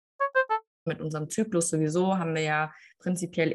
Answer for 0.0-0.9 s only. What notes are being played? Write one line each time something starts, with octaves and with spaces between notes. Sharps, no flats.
C#5
C5
A4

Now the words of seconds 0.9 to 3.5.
mit unserem Zyklus sowieso haben wir ja prinzipiell